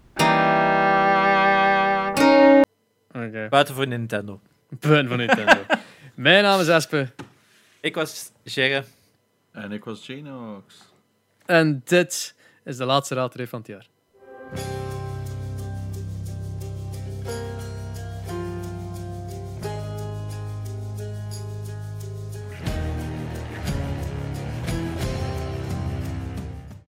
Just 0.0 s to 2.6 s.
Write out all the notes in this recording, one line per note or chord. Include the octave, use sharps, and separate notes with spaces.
E3 G3 A#3 D#4
C#4 D#4 A#4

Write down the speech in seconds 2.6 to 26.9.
Oké. Buiten voor Nintendo. Punt van Nintendo. Mijn naam is Espe. Ik was Gerre. En ik was Janox. En dit is de laatste raadtree van het jaar.